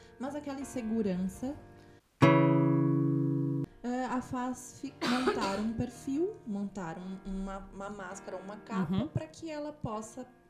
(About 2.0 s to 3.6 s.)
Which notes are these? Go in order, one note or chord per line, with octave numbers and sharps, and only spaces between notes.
C#3 E3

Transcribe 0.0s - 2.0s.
mas aquela insegurança